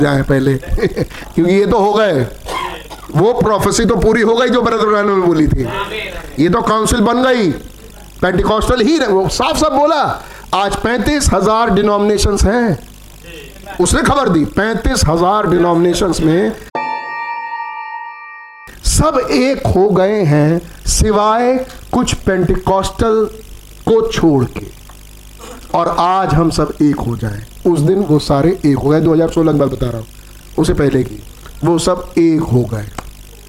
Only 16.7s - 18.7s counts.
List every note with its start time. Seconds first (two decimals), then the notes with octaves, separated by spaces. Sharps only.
16.75 A5 A#5 D6 A#6 D7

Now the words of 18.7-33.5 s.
सब एक हो गए हैं सिवाय कुछ पेंटिकॉस्टल को छोड़ के। और आज हम सब एक हो जाएँ। उस दिन वो सारे एक हो गए। 2016 की बात बता रहा हूँ। उसे पहले की। वो सब एक हो गए।